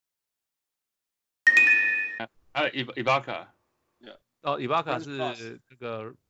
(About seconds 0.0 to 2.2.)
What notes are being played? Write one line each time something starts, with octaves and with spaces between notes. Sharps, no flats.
A#6
D#7
A6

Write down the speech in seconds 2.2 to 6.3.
还有伊伊巴卡。哦，伊巴卡是那个